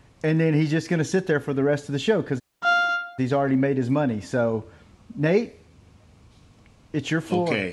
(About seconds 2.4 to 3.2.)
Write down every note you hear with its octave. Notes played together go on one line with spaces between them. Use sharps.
F5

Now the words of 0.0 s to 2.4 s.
and then he's just going to sit there for the rest of the show because